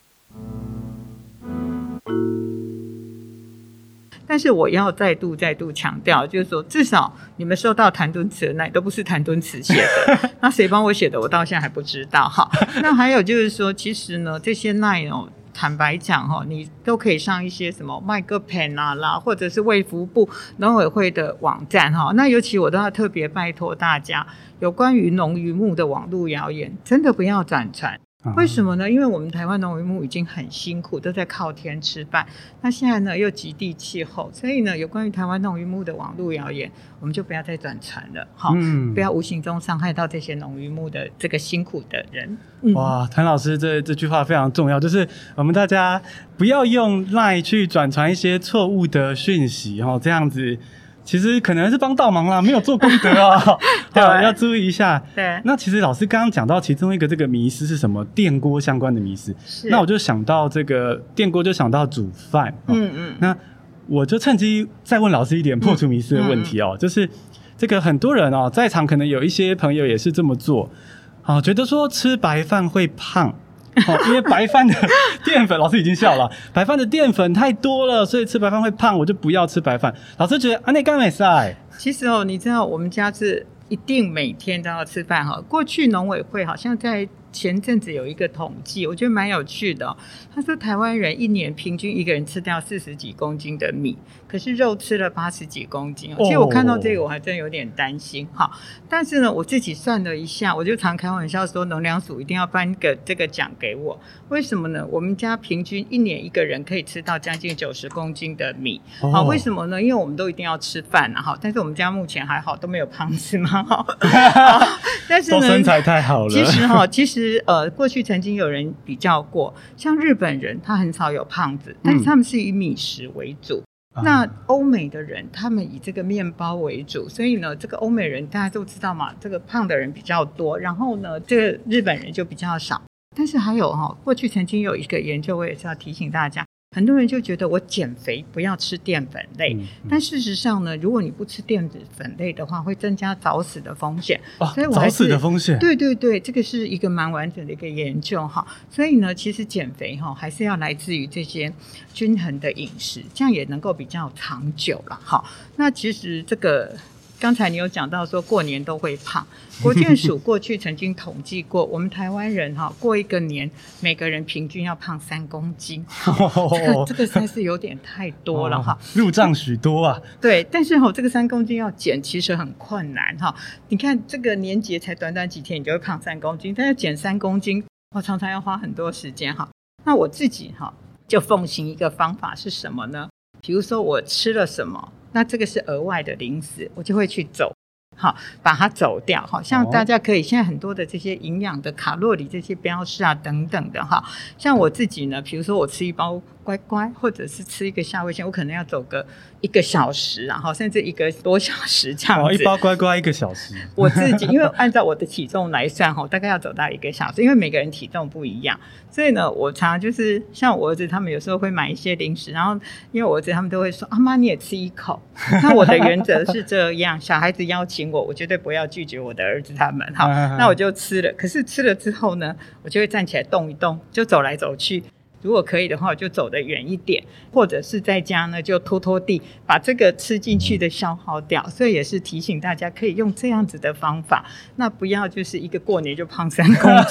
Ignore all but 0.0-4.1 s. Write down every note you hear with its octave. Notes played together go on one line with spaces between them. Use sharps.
B1 A2
F2 E3 F#3 A3 B3
A2 A#3 E4 F#4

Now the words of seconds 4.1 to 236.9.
但是我要再度再度强调，就是说，至少你们收到谭敦慈的奈都不是谭敦慈写的， 那谁帮我写的，我到现在还不知道哈。那还有就是说，其实呢，这些奈哦。坦白讲哈，你都可以上一些什么麦克 pen 啊啦，或者是卫福部 农委会的网站哈。那尤其我都要特别拜托大家，有关于农渔牧的网络谣言，真的不要转传。为什么呢？因为我们台湾农渔牧已经很辛苦，都在靠天吃饭。那现在呢，又极地气候，所以呢，有关于台湾农渔牧的网络谣言，我们就不要再转传了，好，嗯、不要无形中伤害到这些农渔牧的这个辛苦的人。嗯、哇，谭老师这这句话非常重要，就是我们大家 不要用 LINE 去转传一些错误的讯息，哈，这样子。其实可能是帮倒忙啦，没有做功德 啊。对，要注意一下。对，那其实老师刚刚讲到其中一个这个迷思是什么？电锅相关的迷思。是。那我就想到这个电锅，就想到煮饭。嗯嗯。那我就趁机再问老师一点破除迷思的问题哦，就是这个很多人哦，在场可能有一些朋友也是这么做，啊，觉得说吃白饭会胖，因为白饭的淀粉，老师已经笑了，白饭的淀粉太多了，所以吃白饭会胖，我就不要吃白饭。老师觉得啊，那干没赛？其实哦，你知道我们家是一定每天都要吃饭哈。过去农委会好像在。前阵子有一个统计，我觉得蛮有趣的。他说台湾人一年平均一个人吃掉四十几公斤的米，可是肉吃了八十几公斤。其实我看到这个我还真有点担心哈。但是呢，我自己算了一下，我就常开玩笑说，农粮署一定要颁个这个奖给我。为什么呢？我们家平均一年一个人可以吃到将近九十公斤的米。好，为什么呢？因为我们都一定要吃饭啊哈。但是我们家目前还好，都没有胖子嘛哈。但是呢，身材太好了。其实哈，其实。呃，过去曾经有人比较过，像日本人，他很少有胖子，但是他们是以米食为主。那欧美的人，他们以这个面包为主，所以呢，这个欧美人大家都知道嘛，这个胖的人比较多，然后呢，这个日本人就比较少。但是还有哈、哦，过去曾经有一个研究，我也是要提醒大家。很多人就觉得我减肥不要吃淀粉类，嗯嗯、但事实上呢，如果你不吃淀粉类的话，会增加早死的风险。哦，所以我早死的风险？对对对，这个是一个蛮完整的一个研究哈。所以呢，其实减肥哈还是要来自于这些均衡的饮食，这样也能够比较长久了。哈，那其实这个。刚才你有讲到说过年都会胖，国健署过去曾经统计过，我们台湾人哈过一个年，每个人平均要胖三公斤，哦、 这个这个实在是有点太多了哈、哦，入账许多啊。对，但是哈这个三公斤要减其实很困难哈。你看这个年节才短短几天，你就会胖三公斤，但要减三公斤，我常常要花很多时间哈。那我自己哈就奉行一个方法是什么呢？比如说我吃了什么。那这个是额外的零食，我就会去走，好，把它走掉，好像大家可以现在很多的这些营养的卡路里这些标示啊等等的哈，像我自己呢，比如说我吃一包。乖乖，或者是吃一个夏威夷，我可能要走个一个小时，然后甚至一个多小时这样子。哦，一包乖乖一个小时。我自己因为按照我的体重来算，哈，大概要走到一个小时，因为每个人体重不一样，所以呢，我常常就是像我儿子他们有时候会买一些零食，然后因为我儿子他们都会说：“阿妈你也吃一口。”那我的原则是这样，小孩子邀请我，我绝对不要拒绝我的儿子他们。好，那我就吃了。可是吃了之后呢，我就会站起来动一动，就走来走去。如果可以的话，我就走得远一点，或者是在家呢，就拖拖地，把这个吃进去的消耗掉。所以也是提醒大家，可以用这样子的方法，那不要就是一个过年就胖三公